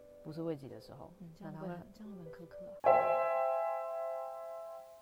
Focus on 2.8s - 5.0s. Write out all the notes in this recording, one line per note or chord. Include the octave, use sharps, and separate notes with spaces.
C5 E5 G5 G#5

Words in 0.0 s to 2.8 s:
不是为己的时候，嗯，这样会很这样会很苛刻啊。